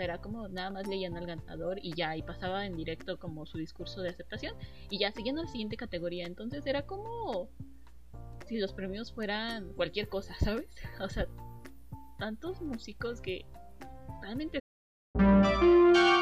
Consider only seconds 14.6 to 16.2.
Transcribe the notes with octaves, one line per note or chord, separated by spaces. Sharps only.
A#1 G3
D5 E5 D6
F4
F#5 G5 C#6 D6 F6 G6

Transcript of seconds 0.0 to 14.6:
era como nada más leían al ganador y ya, y pasaba en directo como su discurso de aceptación y ya siguiendo la siguiente categoría. Entonces era como si los premios fueran cualquier cosa, ¿sabes? O sea, tantos músicos que totalmente